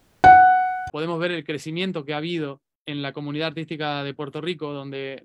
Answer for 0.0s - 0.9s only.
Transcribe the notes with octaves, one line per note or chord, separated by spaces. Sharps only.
F#5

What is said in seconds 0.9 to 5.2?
podemos ver el crecimiento que ha habido en la comunidad artística de Puerto Rico, donde